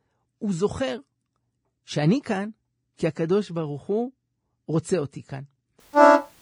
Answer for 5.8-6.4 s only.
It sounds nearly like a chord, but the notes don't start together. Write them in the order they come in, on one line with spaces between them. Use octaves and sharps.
D4 E4 C#4